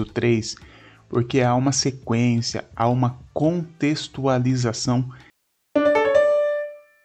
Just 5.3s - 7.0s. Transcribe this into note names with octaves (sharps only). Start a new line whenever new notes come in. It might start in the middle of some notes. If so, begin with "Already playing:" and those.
D4
D5
A4
C#5
D5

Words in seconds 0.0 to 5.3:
o 3, porque há uma sequência, há uma contextualização